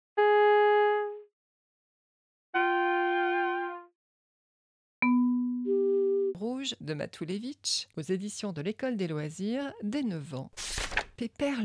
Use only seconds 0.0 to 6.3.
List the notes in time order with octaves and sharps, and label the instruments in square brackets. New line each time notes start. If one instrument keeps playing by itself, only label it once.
[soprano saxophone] G#4
[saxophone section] F4 [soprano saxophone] G5
[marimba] B3
[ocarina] G4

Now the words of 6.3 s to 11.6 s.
rouge de Matoulevitch, aux éditions de l'École des loisirs dès 9 ans. Pépère